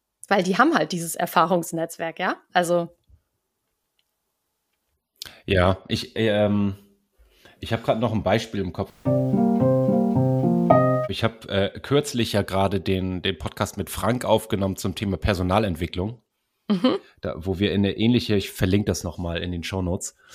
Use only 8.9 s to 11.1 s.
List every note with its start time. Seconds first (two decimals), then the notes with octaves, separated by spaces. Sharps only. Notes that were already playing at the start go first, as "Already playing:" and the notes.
9.05 C3 D5
9.33 G3 A#3
9.60 C3 C5
9.88 G3 A#3
10.15 C3
10.43 F3 A#3
10.70 C3 D#5